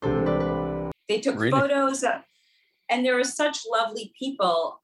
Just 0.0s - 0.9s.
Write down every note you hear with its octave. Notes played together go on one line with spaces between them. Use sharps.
C2 C3 E3 G#3 D4 A4 C5
B4 D5
B4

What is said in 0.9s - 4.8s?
They took Really? photos, and there were such lovely people.